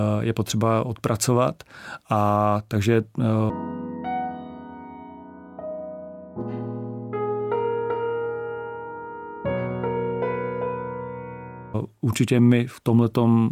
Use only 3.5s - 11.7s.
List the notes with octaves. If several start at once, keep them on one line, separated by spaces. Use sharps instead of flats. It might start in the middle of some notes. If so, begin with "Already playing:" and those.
Already playing: F#2 E3 G#3 B3 A#5
F#5
D#5
A#2 G#3 B3
G#4
A#4
A#4
B2 F#3 B3 C#5
A#4
B4
B4